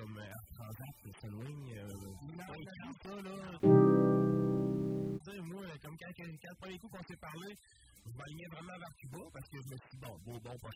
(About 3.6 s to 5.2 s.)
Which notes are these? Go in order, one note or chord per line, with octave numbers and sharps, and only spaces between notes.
C3 E3 G3 D#4 G4